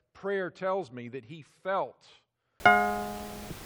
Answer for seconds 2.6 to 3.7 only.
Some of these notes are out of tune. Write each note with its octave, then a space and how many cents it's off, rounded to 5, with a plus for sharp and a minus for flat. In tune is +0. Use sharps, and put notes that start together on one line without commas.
G#3 +0 F5 +45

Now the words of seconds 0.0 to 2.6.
prayer tells me that he felt